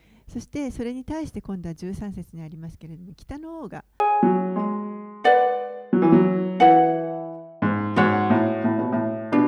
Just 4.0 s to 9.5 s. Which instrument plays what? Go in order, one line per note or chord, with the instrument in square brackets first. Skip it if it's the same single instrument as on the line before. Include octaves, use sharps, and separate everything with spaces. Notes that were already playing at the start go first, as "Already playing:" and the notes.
Already playing: [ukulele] G#4 C#5 G#5
[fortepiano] F#3
G#3
[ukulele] B4 D5 F#5
[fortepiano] F#3
E3
F#3
[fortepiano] E3 [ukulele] E4 B4 F#5
[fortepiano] G#2
[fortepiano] G#2 [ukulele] F#4 C#5 F#5
[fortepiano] A2
A2
B2
A2
[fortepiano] B2 [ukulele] D4